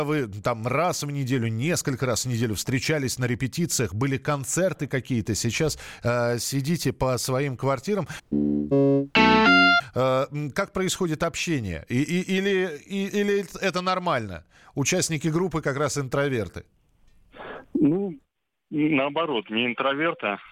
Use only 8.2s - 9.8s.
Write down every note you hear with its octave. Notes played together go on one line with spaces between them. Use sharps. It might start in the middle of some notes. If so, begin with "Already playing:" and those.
D2
C#3
B1 A3
F#2 F5